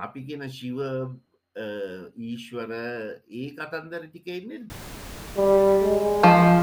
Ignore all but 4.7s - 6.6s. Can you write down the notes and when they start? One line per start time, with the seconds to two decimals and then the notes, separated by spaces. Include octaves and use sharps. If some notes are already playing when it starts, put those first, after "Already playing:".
5.37 G3
5.83 G#3
6.23 F3